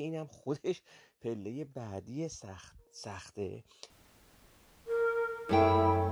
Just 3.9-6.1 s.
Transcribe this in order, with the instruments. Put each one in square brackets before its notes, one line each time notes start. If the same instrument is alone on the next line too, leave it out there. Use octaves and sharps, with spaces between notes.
[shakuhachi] A#4
[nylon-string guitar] F#2 A3 G5 [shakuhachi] E4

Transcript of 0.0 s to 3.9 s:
این هم خودش پله بعدی سخت سخته.